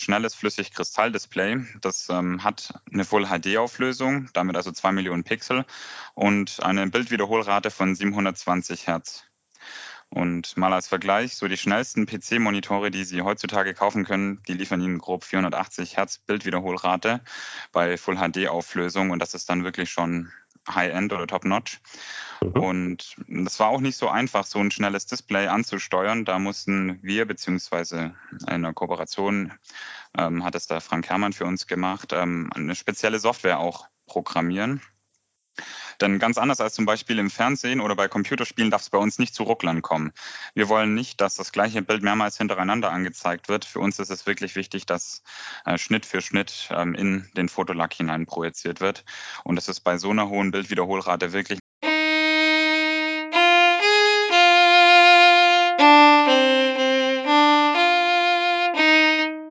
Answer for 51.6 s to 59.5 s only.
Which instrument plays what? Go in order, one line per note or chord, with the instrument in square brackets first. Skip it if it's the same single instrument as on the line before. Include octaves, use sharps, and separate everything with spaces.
[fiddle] D#4
F4
G#4
F4
D4
C4
C4
D4
F4
D#4